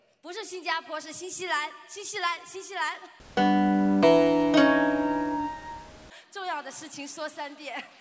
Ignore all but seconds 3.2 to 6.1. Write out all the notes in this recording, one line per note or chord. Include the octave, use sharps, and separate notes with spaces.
G3 B3 D4
E3 A#5
C#4 D#4